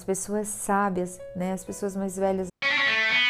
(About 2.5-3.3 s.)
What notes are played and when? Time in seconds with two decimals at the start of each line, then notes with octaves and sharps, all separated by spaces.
2.63 C#4
2.71 D4
2.78 C#4
2.86 A3
3.10 B3